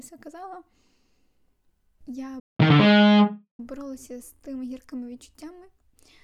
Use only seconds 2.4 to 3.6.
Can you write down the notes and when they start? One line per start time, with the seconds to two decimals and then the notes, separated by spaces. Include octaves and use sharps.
2.61 D#3
2.70 D3
2.79 G#3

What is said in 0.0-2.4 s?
все казала. Я